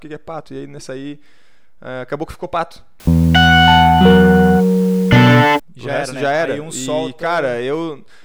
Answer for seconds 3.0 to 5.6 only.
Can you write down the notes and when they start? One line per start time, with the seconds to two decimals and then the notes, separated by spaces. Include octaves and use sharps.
3.07 E2
3.35 F#5
3.68 A5
4.01 F#3 A#4
5.12 B2 B3 D4 A4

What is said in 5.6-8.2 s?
O Já resto era, né? já era. Aí um e, solta- cara, eu.